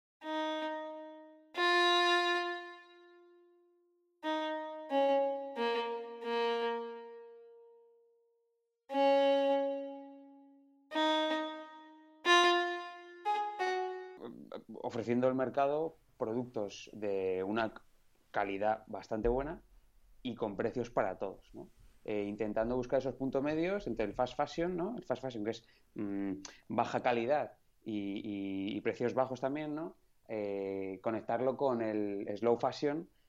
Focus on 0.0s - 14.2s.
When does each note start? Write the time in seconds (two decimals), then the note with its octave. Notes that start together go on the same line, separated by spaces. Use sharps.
0.24 D#4
1.57 F4
4.24 D#4
4.91 C#4
5.57 A#3
6.24 A#3
8.91 C#4
10.93 D#4
12.26 F4
13.26 G#4
13.59 F#4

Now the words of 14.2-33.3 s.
ofreciendo al mercado productos de una calidad bastante buena y con precios para todos, ¿no? Eh, intentando buscar esos puntos medios entre el fast fashion, ¿no? El fast fashion que es mmm, baja calidad y, precios bajos también, ¿no? Eh, conectarlo con el slow fashion